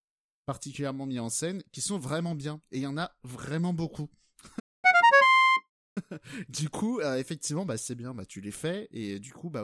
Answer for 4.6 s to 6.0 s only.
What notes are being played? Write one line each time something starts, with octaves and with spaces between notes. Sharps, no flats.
F#5
F5
A#5
C#5
C6